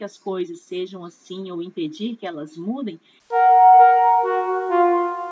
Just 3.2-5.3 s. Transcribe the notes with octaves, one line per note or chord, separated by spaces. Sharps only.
A#4 F#5
A#4
F#4
F4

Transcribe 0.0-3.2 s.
que as coisas sejam assim ou impedir que elas mudem,